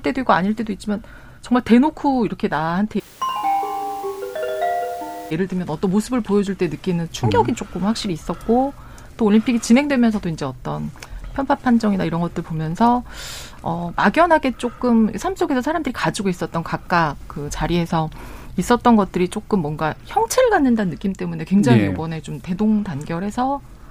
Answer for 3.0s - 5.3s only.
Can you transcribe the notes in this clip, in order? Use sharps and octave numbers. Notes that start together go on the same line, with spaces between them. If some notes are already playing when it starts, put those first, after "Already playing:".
C6
B5
G#5
D#4 G5
G#4
D4
G4
B4
D#5
B4
D#5
B4 F5
B4
D#4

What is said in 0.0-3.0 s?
때도 있고 아닐 때도 있지만 정말 대놓고 이렇게 나한테